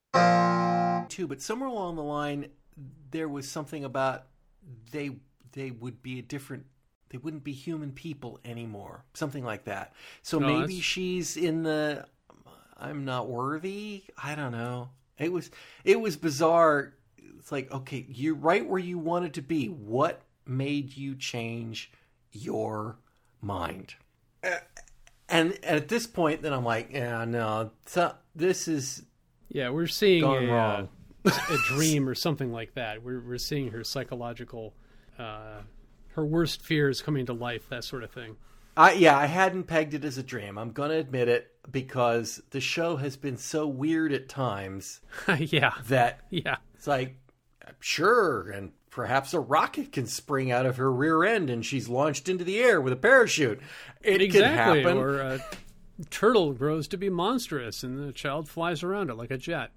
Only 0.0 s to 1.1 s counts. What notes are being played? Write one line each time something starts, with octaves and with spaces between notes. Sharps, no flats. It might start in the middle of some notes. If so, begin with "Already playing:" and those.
A#2 F3 C4